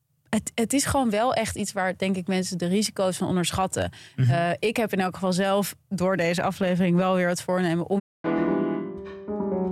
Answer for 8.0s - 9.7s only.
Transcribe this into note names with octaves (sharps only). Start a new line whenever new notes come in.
E3 G#3 B3 D4
F3
G3
G#3
G3
F#3